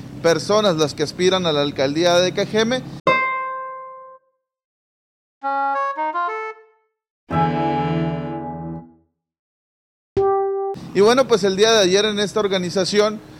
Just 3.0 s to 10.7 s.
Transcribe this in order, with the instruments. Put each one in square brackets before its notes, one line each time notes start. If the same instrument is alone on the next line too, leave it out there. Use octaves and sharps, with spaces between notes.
[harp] C5
[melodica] C#4
C#5
D#4
F4
A4
[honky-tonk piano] E2 [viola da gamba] D3 E3 [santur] C5 E5 G#5
[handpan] G4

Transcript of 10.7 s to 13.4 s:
Y bueno, pues el día de ayer en esta organización